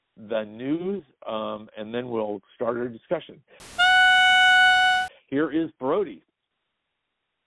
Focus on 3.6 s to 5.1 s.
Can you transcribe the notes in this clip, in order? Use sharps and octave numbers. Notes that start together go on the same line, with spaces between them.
F#5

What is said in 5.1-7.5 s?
Here is Brody.